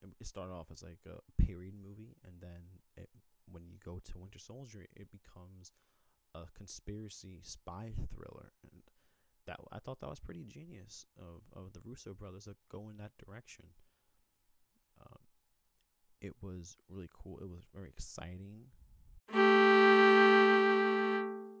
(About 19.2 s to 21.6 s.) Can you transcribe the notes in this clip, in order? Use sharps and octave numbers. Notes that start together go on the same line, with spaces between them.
A3 G4